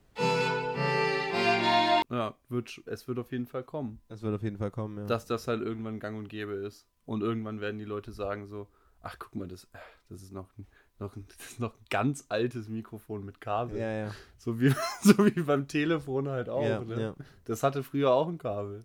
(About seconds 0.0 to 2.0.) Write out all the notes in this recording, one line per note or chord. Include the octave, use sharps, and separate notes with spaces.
C3 E3 G3 A4 B4
C#3 E3 G3 G4 A4
A#2 F#3 F4 G4
D#4 F4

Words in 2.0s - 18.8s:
Ja, wird, es wird auf jeden Fall kommen, Es wird auf jeden Fall kommen, ja. dass das halt irgendwann gang und gäbe ist. Und irgendwann werden die Leute sagen so, ach guck mal, das, äh, das ist noch, ein- noch, ein- das ist noch ein ganz altes Mikrofon mit Kabel. ja, ja. So, wie, so wie beim Telefon halt auch. ja, ne? ja, Das hatte früher auch ein Kabel.